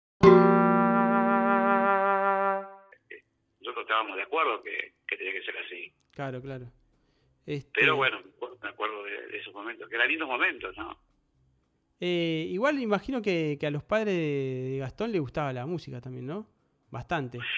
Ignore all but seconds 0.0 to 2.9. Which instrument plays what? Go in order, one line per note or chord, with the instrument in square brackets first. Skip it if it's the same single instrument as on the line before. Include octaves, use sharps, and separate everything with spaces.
[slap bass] F3 A#3 [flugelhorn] G3 [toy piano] F#4 G4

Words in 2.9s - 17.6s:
Este, Nosotros estábamos de acuerdo que, que tenía que ser así. Claro, claro. Este, Pero bueno, me acuerdo de, de esos momentos, que eran lindos momentos, ¿no? eh, igual imagino que, que a los padres de Gastón le gustaba la música también, ¿no? Bastante.